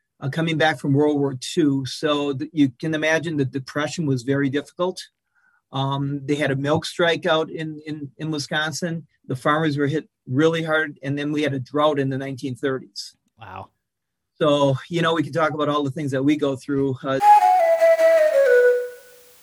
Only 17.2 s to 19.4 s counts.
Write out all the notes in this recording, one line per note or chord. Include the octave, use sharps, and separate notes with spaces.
G#5
F#5
E5
E5
E5
D#5
C#5
B4
B4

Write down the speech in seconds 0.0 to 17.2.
uh, coming back from World War II. So th- you can imagine the depression was very difficult. Um, they had a milk strike out in, in, in Wisconsin. The farmers were hit really hard. And then we had a drought in the 1930s. Wow. So, you know, we can talk about all the things that we go through, uh,